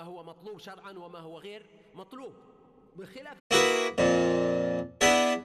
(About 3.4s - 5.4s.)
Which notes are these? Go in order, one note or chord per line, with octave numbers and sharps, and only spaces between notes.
A#3 E4 F#4 G#4 B4
F2 A#2
B3 D4 E4 G#4 B4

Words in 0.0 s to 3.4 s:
هو مطلوب شرعا وما هو غير مطلوب. بخلاف